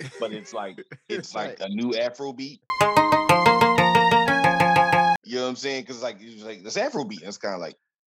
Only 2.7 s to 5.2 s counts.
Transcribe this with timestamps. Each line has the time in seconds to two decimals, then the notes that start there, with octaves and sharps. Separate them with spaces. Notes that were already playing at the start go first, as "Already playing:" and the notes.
Already playing: C6
2.81 G#3
2.96 D#4
3.12 D#4
3.29 F3 C6
3.46 A#3
3.61 A#3
3.78 F3 A#5
3.95 A#3
4.11 A#3
4.28 C#4 G#5
4.44 F3
4.60 F3
4.76 F3
4.92 F3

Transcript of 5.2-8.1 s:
You know what I'm saying? Because like it's like this Afrobeat. It's kind of like